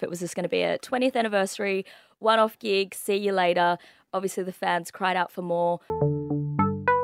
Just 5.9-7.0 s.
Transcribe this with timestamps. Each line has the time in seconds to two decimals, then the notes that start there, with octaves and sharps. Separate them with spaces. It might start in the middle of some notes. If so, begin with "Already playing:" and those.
Already playing: E2 A4
6.01 D3
6.30 D3
6.59 G2 A4
6.88 B4